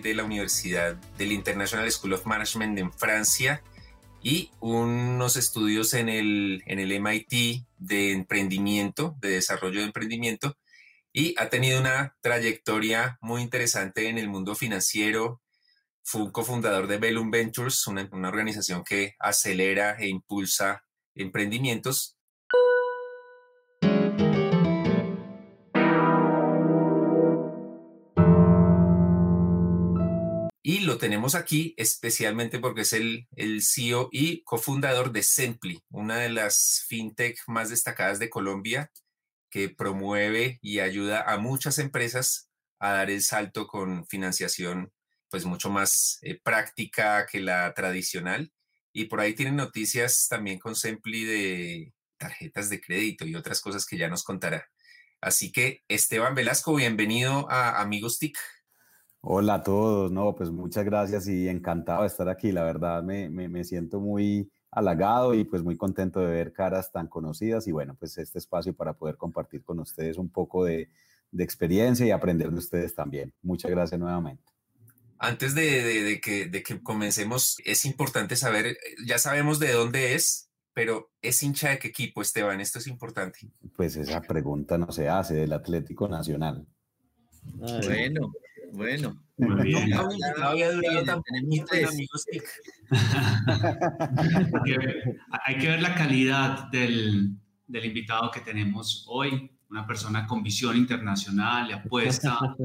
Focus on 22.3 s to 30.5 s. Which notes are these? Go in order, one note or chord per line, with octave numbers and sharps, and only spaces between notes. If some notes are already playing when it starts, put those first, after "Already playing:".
B4 F#6
F#3 G#3 C#4 D4 E4
D#3 F3 G#3 A#3 E4
G4 C#5 F#5
F3 A4
E4
A#2 F3 G3 A3
E3 G3 B3 D#4 E4 A#4
A1 F2 E3 E6
E5 E6